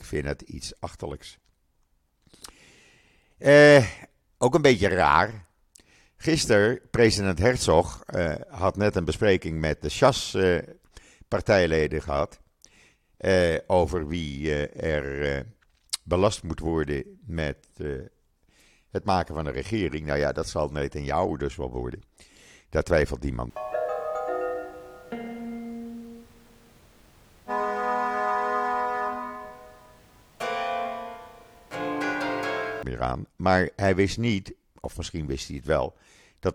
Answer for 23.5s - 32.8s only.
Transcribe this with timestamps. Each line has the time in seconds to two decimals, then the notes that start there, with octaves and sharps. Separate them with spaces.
23.56 D#5 F#5 A5 C6 C#6
23.72 E4 A#4 B4 D5 D#5 F5
23.88 A#4 G5 C6 D#6
24.14 B4 F#5 G5 C6 D#6
24.27 D#4 E4 F#4 B4 E5 F5
24.41 B4
25.12 A#3
27.48 G#3 B3
30.40 A3 A#3 C4 B4
31.71 B2 D3 F3 G#3
32.01 C#3 D4 G4 G#4 B4 G5
32.20 A2 F3 D#4 D#5 F5
32.43 E4 A4 C5 C#5 D#5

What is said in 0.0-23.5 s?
vind het iets achterlijks. ook een beetje raar. Gisteren, president Herzog had net een bespreking met de SAS-partijleden gehad. Uh, over wie uh, er belast moet worden met het maken van een regering. Nou ja, dat zal jou dus wel worden. Daar twijfelt niemand